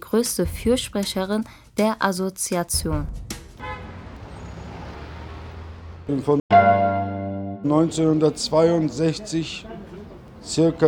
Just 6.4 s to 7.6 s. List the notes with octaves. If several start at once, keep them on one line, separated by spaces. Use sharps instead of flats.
G2 F5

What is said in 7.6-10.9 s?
1962 circa